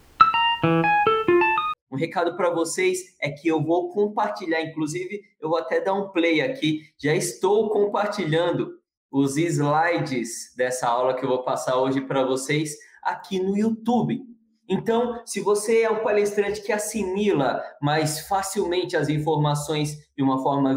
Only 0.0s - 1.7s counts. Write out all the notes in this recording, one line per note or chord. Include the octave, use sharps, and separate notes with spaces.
E6
A#5
E3
G#5
A4
F4
A5
D#6